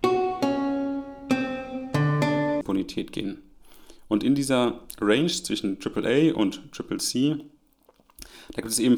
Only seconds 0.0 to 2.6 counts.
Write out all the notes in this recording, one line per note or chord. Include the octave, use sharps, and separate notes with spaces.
F#4
C#4
C4
D3
D4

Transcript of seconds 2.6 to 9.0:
Bonität gehen. Und in dieser Range zwischen AAA und Triple C, da gibt es eben